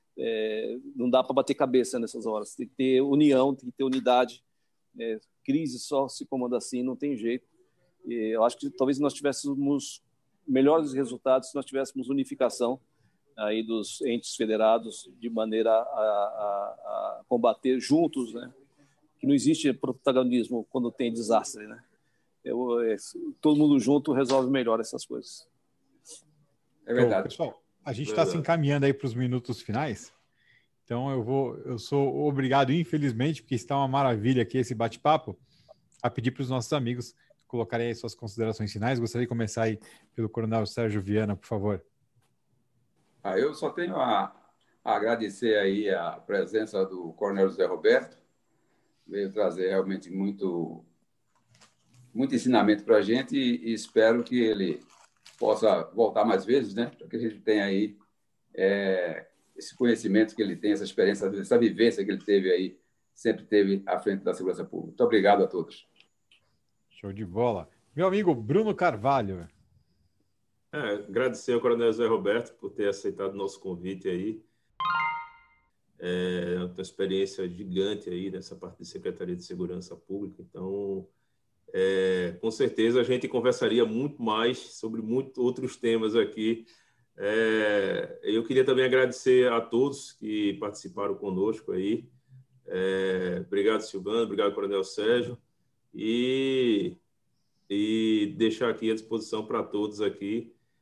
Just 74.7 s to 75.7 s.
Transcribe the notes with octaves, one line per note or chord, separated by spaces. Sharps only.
A#5 C6 D#6 F6 C7